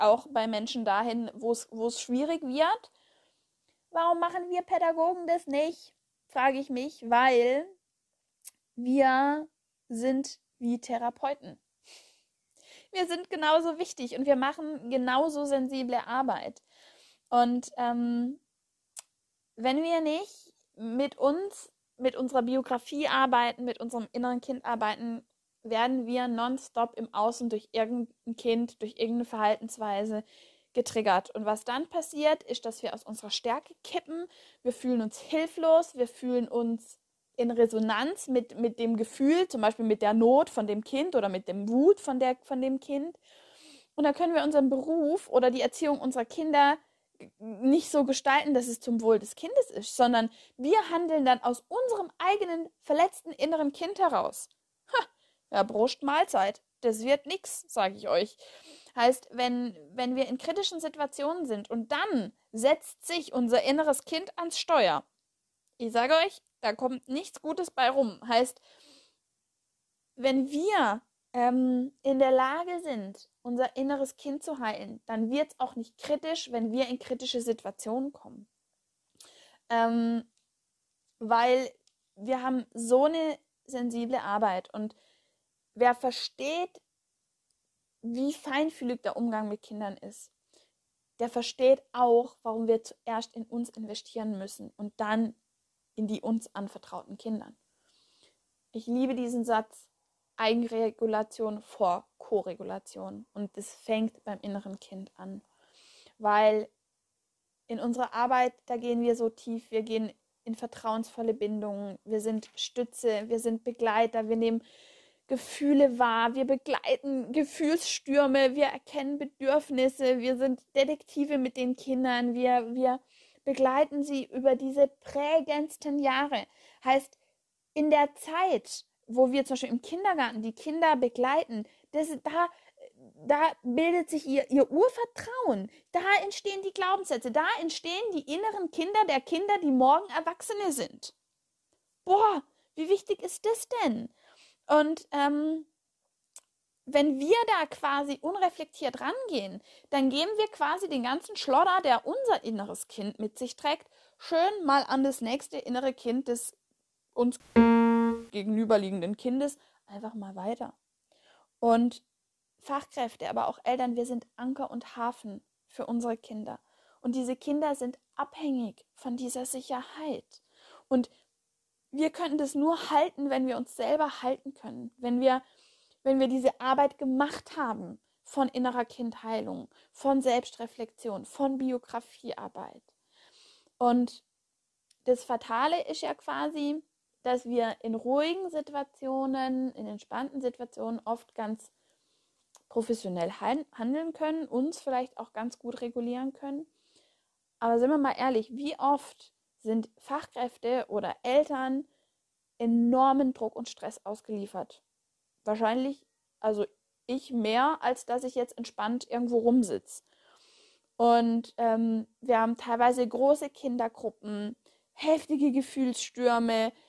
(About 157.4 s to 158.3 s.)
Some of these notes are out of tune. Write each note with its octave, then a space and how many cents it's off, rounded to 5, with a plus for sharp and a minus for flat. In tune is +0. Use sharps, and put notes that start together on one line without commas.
A#3 -15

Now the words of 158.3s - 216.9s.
gegenüberliegenden Kindes einfach mal weiter. Und Fachkräfte, aber auch Eltern, wir sind Anker und Hafen für unsere Kinder. Und diese Kinder sind abhängig von dieser Sicherheit. Und wir können das nur halten, wenn wir uns selber halten können, wenn wir, wenn wir diese Arbeit gemacht haben von innerer Kindheilung, von Selbstreflexion, von Biografiearbeit. Und das Fatale ist ja quasi, dass wir in ruhigen Situationen, in entspannten Situationen oft ganz professionell handeln können, uns vielleicht auch ganz gut regulieren können. Aber sind wir mal ehrlich, wie oft sind Fachkräfte oder Eltern enormen Druck und Stress ausgeliefert? Wahrscheinlich, also ich mehr, als dass ich jetzt entspannt irgendwo rumsitze. Und ähm, wir haben teilweise große Kindergruppen, heftige Gefühlsstürme,